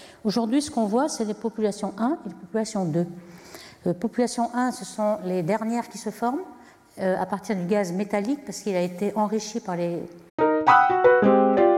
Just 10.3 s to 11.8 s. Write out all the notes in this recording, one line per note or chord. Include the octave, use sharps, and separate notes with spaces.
D#4 A#4
F#5 G5 B5 D#6 E6 F#6
F#4
F#4 B4
G#3 C4 G4
F4 G4 D5